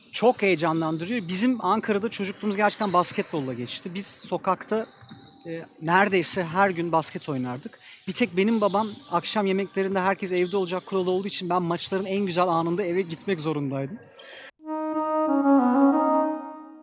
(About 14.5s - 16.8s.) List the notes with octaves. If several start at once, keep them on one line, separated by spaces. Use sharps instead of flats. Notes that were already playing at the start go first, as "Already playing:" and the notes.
D#4
D#4
C#4
C#4
B3
C#4
D#4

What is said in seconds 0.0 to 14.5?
Çok heyecanlandırıyor. Bizim Ankara'da çocukluğumuz gerçekten basketbolla geçti. Biz sokakta e, neredeyse her gün basket oynardık. Bir tek benim babam akşam yemeklerinde herkes evde olacak kuralı olduğu için ben maçların en güzel anında eve gitmek zorundaydım.